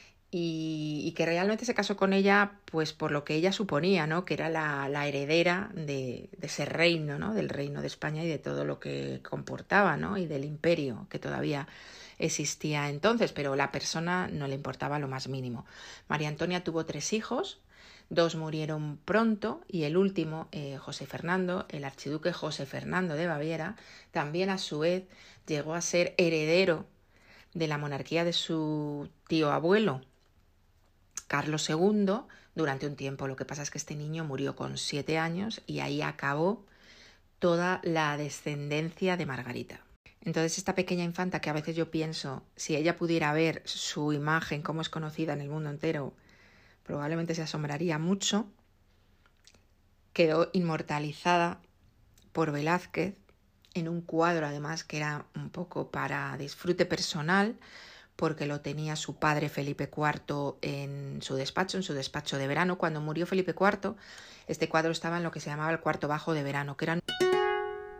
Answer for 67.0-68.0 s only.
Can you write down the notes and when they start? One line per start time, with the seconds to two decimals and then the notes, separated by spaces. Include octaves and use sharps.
67.08 F#5
67.20 F#4
67.32 G#4